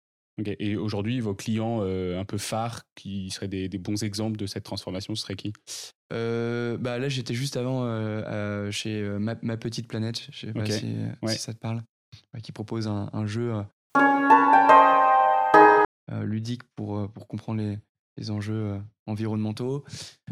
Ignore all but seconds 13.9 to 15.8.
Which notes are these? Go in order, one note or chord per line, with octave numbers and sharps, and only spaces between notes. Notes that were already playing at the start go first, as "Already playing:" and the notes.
C#4 C#5
B4 A5
G5
C5 D#5
D#4 G#4 B4 D#5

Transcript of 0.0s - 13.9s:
Et aujourd'hui, vos clients euh, un peu phares qui seraient des, des bons exemples de cette transformation, ce serait qui? Euh, bah là, j'étais juste avant euh, chez euh, ma, Ma petite planète. Je sais pas si, Ouais. si ça te parle. Qui propose un, un jeu